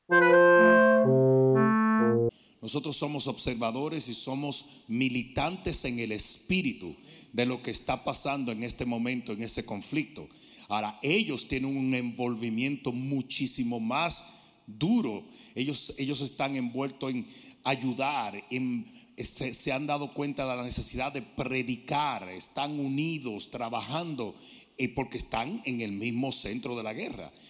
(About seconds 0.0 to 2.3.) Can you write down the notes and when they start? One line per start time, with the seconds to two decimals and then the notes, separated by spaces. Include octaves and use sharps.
0.10 F3 C5
0.21 B4
0.31 C5
0.58 A3
1.05 C3
1.53 A3
2.00 A#2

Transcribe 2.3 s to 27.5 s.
Nosotros somos observadores y somos militantes en el espíritu de lo que está pasando en este momento, en ese conflicto. Ahora, ellos tienen un envolvimiento muchísimo más duro. Ellos, ellos están envueltos en ayudar, en se, han dado cuenta de la necesidad de predicar, están unidos, trabajando, eh, porque están en el mismo centro de la guerra.